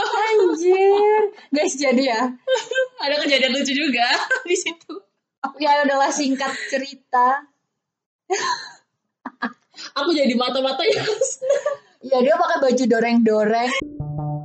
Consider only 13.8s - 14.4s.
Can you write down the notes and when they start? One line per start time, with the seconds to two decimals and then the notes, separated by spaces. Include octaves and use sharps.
13.81 D4
13.99 D3
14.18 D3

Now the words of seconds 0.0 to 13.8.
Anjir. Guys, jadi ya. ada kejadian lucu juga di situ Ya adalah singkat cerita. aku jadi mata-mata ya Ya dia pakai baju doreng-doreng.